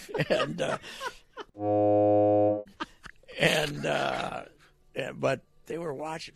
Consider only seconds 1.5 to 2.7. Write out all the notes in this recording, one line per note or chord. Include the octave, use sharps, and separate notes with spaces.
G#2